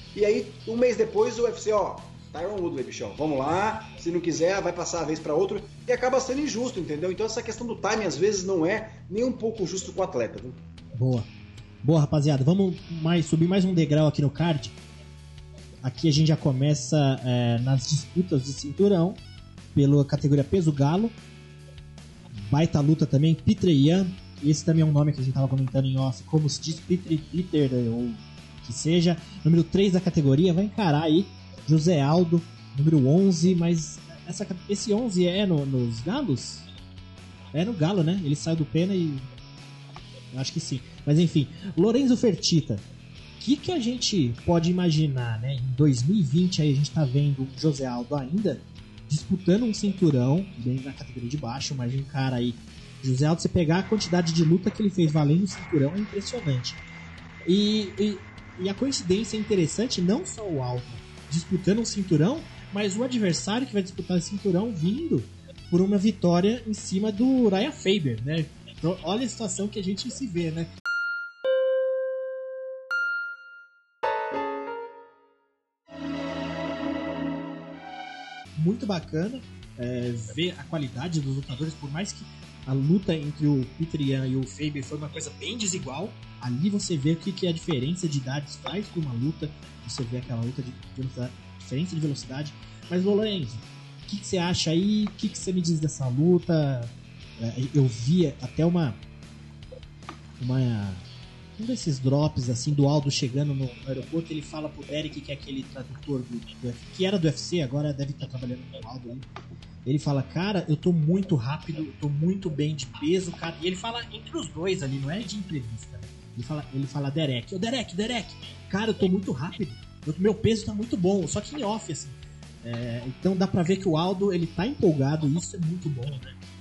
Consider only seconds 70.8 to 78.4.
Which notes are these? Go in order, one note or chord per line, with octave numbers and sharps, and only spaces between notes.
F6
C5
F6
A4 B4 C#5 D#5 A5 A#5
C#4 G#4 A5
A#4
E2 C#4 D#4 E5 A#5 B5
F#5 G5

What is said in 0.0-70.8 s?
E aí, um mês depois, o UFC, ó, Tyron Woodley, bichão, vamos lá. Se não quiser, vai passar a vez para outro. E acaba sendo injusto, entendeu? Então essa questão do timing, às vezes, não é nem um pouco justo com o atleta. Viu? Boa. Boa, rapaziada, vamos mais subir mais um degrau aqui no card. Aqui a gente já começa é, nas disputas de cinturão pela categoria peso galo. Baita luta também, Peter Ian. Esse também é um nome que a gente estava comentando em off, como se diz Peter, Peter ou que seja. Número 3 da categoria, vai encarar aí José Aldo, número 11, mas essa, esse 11 é no, nos galos? É no galo, né? Ele sai do pena e acho que sim. Mas enfim, Lorenzo Fertita. O que, que a gente pode imaginar, né? Em 2020 aí a gente tá vendo o José Aldo ainda disputando um cinturão, bem na categoria de baixo, imagina um cara aí. José Aldo, você pegar a quantidade de luta que ele fez valendo o cinturão é impressionante. E, e, e a coincidência é interessante, não só o Aldo disputando um cinturão, mas o adversário que vai disputar o cinturão vindo por uma vitória em cima do Ryan Faber, né? Então, olha a situação que a gente se vê, né?